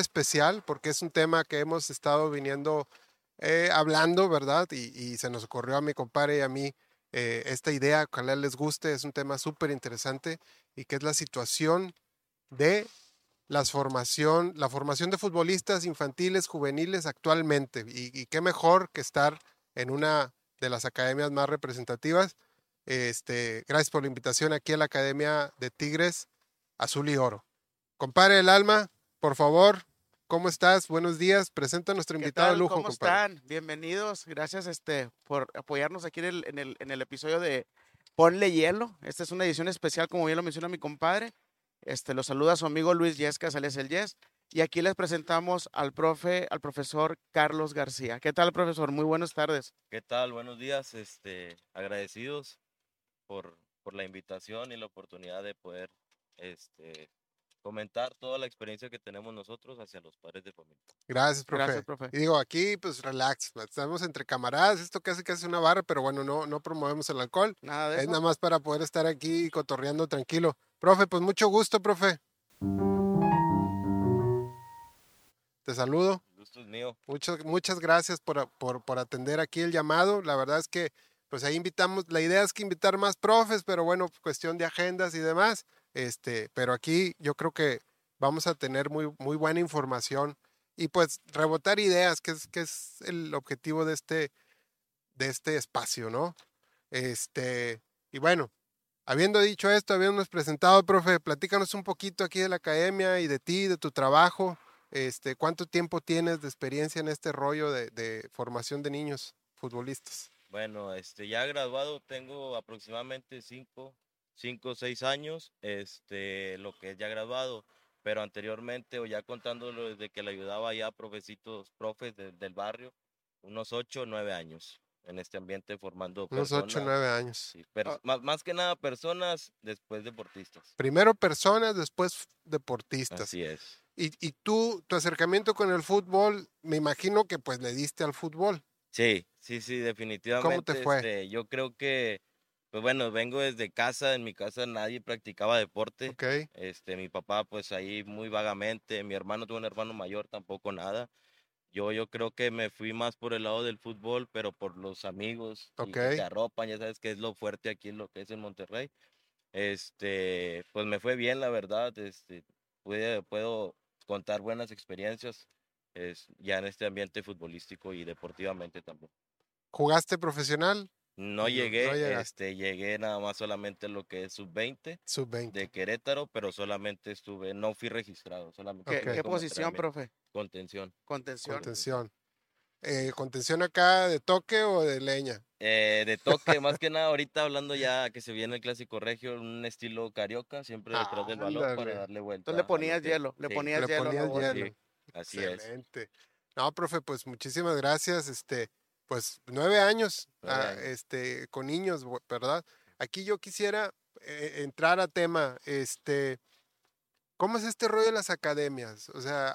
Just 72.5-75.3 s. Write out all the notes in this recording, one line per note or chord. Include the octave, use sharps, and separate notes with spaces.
G2
G3
G3
E3
G#5
E3 A#5
G2
G2
G2
B2
B2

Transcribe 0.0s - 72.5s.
especial porque es un tema que hemos estado viniendo eh, hablando, ¿verdad? Y, se nos ocurrió a mi compadre y a mí eh, esta idea, ojalá les guste, es un tema súper interesante y que es la situación de las formación, la formación de futbolistas infantiles, juveniles actualmente. Y qué mejor que estar en una de las academias más representativas. Este, gracias por la invitación aquí a la Academia de Tigres Azul y Oro. Compadre del alma, por favor, ¿cómo estás? Buenos días. Presenta a nuestro ¿Qué invitado de lujo, ¿Cómo compadre. están? Bienvenidos. Gracias este, por apoyarnos aquí en el, en, el, en el episodio de Ponle Hielo. Esta es una edición especial, como bien lo menciona mi compadre. Este, lo saluda su amigo Luis Yescas, alias el Yes. Y aquí les presentamos al profe, al profesor Carlos García. ¿Qué tal, profesor? Muy buenas tardes. ¿Qué tal? Buenos días. Este, agradecidos por, por la invitación y la oportunidad de poder este, comentar toda la experiencia que tenemos nosotros hacia los padres de familia. Gracias, profe. Gracias, profe. Y digo, aquí, pues relax. Estamos entre camaradas. Esto casi casi es una barra, pero bueno, no, no promovemos el alcohol. Nada de Es eso. nada más para poder estar aquí cotorreando tranquilo. Profe, pues mucho gusto, profe.